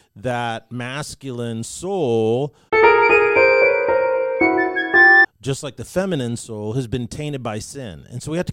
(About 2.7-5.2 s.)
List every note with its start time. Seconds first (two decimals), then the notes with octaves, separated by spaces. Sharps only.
2.73 A4 C#7
2.83 G#4 A#4 D7
3.02 D7
3.09 G#4 A#4 D#7
3.35 A#4 C5 D7
3.62 B4 C#5
3.88 A#4 C5
4.40 E4 F#4 C#7
4.58 A6
4.76 G#6
4.94 F4 G4 A6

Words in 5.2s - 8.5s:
just like the feminine soul has been tainted by sin and so we have to